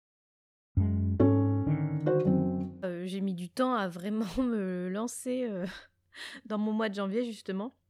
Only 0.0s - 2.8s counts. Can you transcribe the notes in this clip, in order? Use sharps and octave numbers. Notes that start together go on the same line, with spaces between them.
F#2 G#3
G#2 C#4 A4
D3 D#3
F#4 C5
F#2 C4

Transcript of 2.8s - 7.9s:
euh, j'ai mis du temps à vraiment me lancer dans mon mois de janvier, justement,